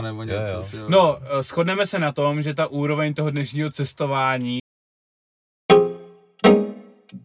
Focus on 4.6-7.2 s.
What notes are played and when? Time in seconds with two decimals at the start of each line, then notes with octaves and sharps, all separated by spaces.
5.70 F2 G4 G#4 C#6
6.44 G3 G#3 A#3 B3 C#4 D#4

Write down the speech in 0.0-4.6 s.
nebo něco. jo. ty jo. No, eh, shodneme se na tom, že ta úroveň toho dnešního cestování